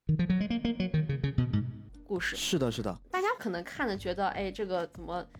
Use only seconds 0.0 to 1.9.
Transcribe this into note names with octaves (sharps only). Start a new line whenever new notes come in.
D#3
F3
F#3
G#3
A#3
A#3
F#3
D#3
C#3
C#3
B2
G#2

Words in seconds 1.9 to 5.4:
故事。是的，是的，大家可能看的觉得，哎，这个怎么